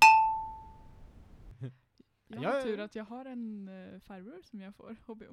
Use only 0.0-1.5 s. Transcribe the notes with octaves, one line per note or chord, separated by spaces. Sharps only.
A5 D#7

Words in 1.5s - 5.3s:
Jag Jag har är- tur att jag har en uh, farbror som jag får HBO